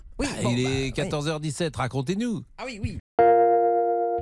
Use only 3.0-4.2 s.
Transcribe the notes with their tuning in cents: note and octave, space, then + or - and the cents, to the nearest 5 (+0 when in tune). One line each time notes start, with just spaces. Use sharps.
F4 +0 A#4 +0 F5 +0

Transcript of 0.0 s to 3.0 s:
Oui. Ah, bon, il bah, est oui. 14h17, racontez-nous. Ah oui, oui.